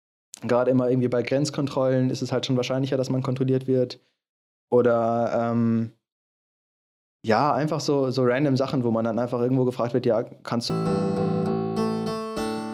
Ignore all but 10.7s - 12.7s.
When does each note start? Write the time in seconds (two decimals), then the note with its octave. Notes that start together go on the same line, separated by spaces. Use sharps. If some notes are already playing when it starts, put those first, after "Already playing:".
Already playing: A1 E4
10.86 G2
11.17 A1
11.46 A1
11.77 A3
12.06 A3
12.37 A2 D4